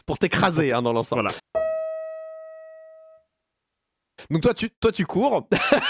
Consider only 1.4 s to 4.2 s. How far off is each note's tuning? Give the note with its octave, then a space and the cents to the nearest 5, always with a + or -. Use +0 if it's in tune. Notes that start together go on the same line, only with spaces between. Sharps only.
D#5 +45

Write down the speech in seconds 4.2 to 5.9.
Donc toi tu toi tu cours.